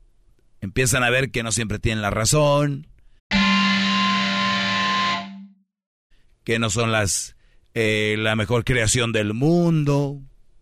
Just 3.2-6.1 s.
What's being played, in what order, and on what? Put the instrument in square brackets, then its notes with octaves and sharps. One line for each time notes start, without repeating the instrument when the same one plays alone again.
[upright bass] G3 [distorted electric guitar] D4 F4